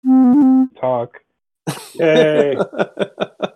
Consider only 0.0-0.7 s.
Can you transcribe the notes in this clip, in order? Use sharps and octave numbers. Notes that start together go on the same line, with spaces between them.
C4
B3
D4
C4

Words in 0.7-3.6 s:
talk. Yay.